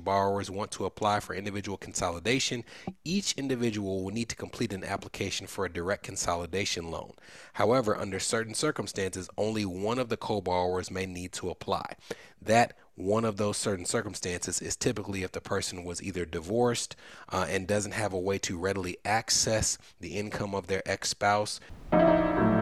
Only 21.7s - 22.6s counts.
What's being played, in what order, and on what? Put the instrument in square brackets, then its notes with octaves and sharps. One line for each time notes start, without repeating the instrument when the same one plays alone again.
[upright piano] A#1 D#4
E4
D#4
A2 F#3 A3